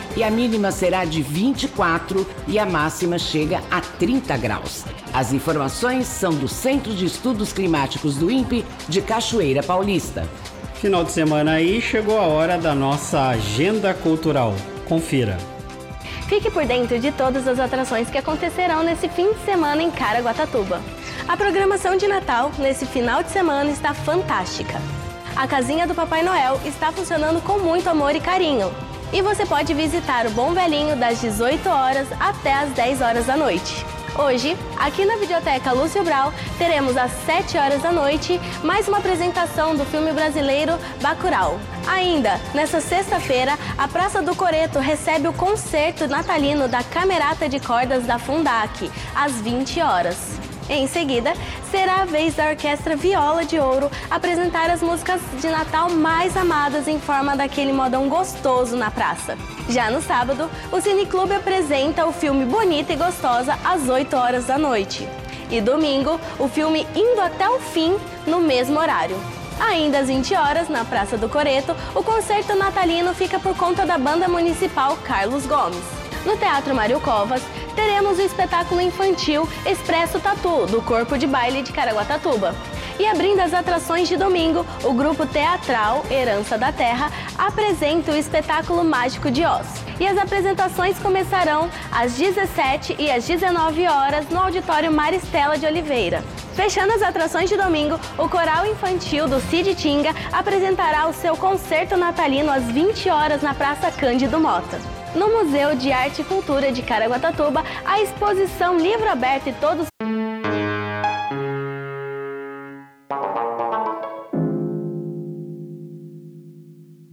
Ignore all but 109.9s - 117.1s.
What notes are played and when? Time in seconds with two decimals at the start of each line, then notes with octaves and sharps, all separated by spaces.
110.00 A3
110.44 G#2
111.04 G#5
111.31 C#3
113.11 C#3
113.23 G2
113.36 A#2
113.59 A#2
113.72 A3
113.86 E4
114.03 C#5
114.33 D#3 E3 G#3 C4 D4 F4